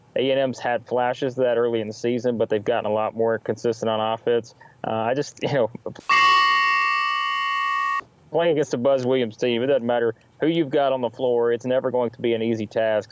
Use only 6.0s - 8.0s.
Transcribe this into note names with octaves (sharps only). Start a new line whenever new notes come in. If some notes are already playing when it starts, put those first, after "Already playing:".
C#6 D6 A#6 C7 C#7 F#7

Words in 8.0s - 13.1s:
playing against a Buzz Williams team, it doesn't matter who you've got on the floor. It's never going to be an easy task.